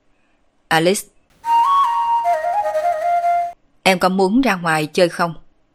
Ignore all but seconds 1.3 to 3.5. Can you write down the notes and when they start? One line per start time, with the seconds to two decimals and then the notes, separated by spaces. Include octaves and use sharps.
1.45 A#5
1.65 C#6
1.84 A#5
2.24 F5
2.34 D#5
2.44 F5
2.54 G#5
2.64 D#5
2.74 D#5
2.83 F5
2.93 D#5
3.02 F5
3.22 F5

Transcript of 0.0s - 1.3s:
Alice,